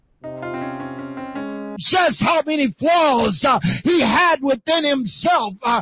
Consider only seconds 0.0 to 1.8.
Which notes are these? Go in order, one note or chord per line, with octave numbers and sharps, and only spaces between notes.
C3 D#4
F4
C4
C#4
C#4
C#4
C4
G#3 C#4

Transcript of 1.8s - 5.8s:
just how many flaws he had within himself.